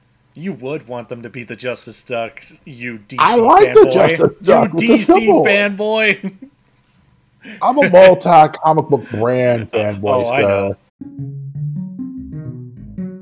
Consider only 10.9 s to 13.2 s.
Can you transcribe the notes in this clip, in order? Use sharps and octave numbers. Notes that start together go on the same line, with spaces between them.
C#4
C#3
D3
F#3
C4
C#2
D#3
B2
G#1
F#3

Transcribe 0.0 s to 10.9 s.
You would want them to be the Justice Ducks, you DC I like the fanboy. Justice Duck You DC fanboy. I'm a multi comic book brand oh, fanboy. oh, I know.